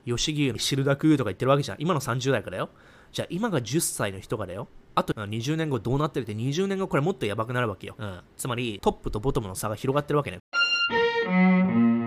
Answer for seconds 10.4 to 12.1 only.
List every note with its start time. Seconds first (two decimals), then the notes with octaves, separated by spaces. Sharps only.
10.54 F6
10.91 A#4
11.27 F#3
11.69 A#2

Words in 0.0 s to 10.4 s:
吉牛の汁だくとか言ってるわけじゃん。今の30代からよ。じゃあ今が10歳の人がだよ。あと20年後どうなってるって20年後これもっとやばくなるわけよ。うん。つまりトップとボトムの差が広がってるわけね。